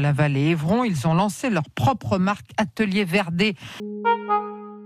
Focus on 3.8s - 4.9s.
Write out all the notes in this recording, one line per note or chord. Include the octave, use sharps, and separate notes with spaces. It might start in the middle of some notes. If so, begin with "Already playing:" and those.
Already playing: G#3
A#4
G#4